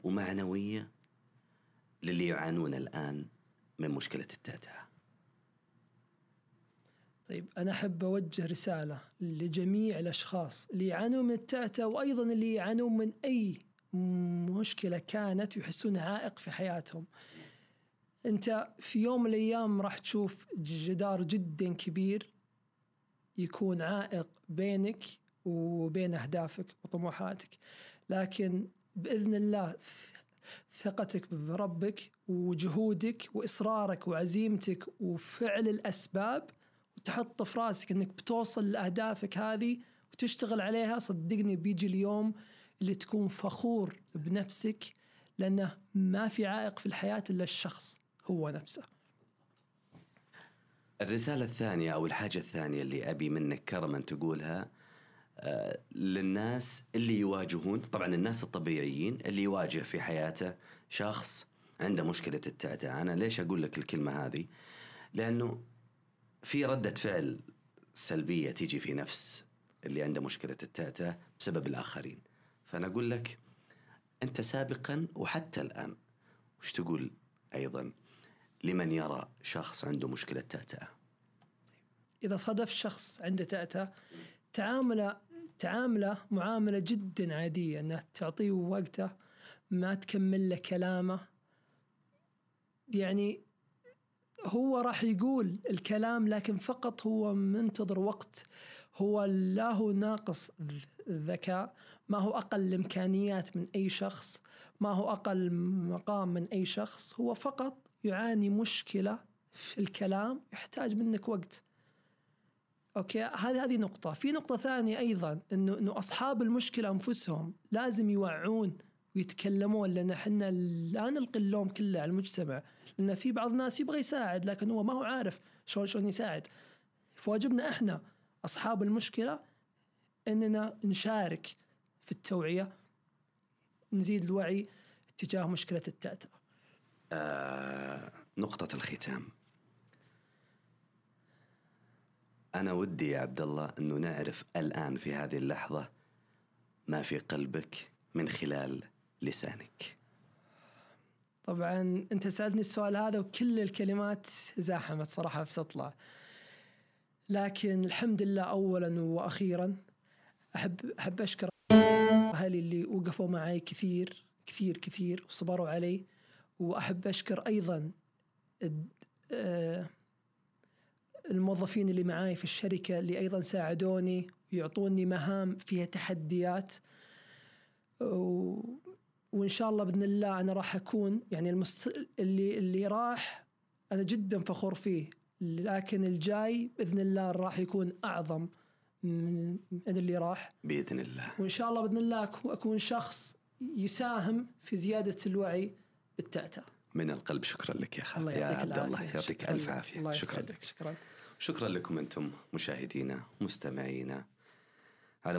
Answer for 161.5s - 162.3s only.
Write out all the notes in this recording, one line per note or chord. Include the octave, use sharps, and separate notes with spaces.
A3